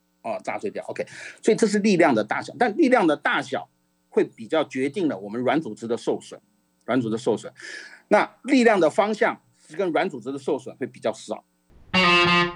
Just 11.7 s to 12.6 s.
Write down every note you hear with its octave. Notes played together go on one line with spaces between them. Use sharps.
F#3
F3
F3